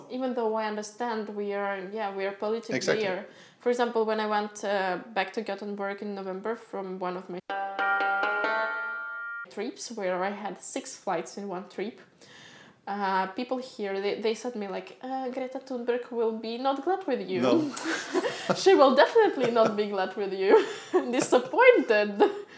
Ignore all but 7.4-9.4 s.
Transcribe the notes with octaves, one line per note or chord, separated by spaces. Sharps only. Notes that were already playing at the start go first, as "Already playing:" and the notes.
G3
G3 D6 F6 A#6 D7
G3
G#3
A3